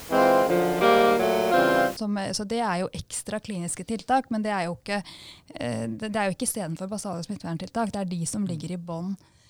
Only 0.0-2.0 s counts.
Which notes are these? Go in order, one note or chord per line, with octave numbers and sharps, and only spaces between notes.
E3 G#3 C4 F4
F#2 D3 F3
G#2 D#3 G3 A#3
A#2 F#3 A3
C#3 E3 G3 C4 F4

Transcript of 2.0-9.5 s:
Som, så det er jo ekstra kliniske tiltak, men det er jo ikke, det, det er jo ikke istedenfor basale smitteverntiltak. Det er de som ligger i bånn.